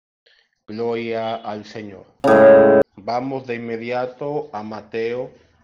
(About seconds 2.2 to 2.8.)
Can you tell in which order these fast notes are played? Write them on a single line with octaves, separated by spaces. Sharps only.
C#3 A2 G#3